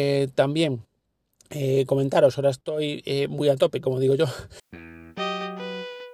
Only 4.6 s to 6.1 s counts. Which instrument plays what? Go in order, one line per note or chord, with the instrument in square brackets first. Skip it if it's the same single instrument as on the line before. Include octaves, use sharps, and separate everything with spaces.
[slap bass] E2
[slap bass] F#3 [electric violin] G4 D#5
[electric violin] B4